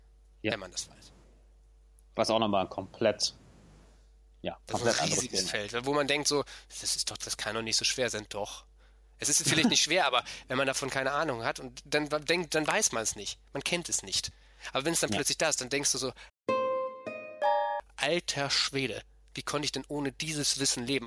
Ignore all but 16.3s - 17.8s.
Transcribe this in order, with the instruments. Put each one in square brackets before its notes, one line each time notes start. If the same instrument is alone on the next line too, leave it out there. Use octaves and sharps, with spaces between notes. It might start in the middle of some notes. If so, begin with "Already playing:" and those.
[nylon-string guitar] C5
D#5
[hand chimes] D5 G#5 A#5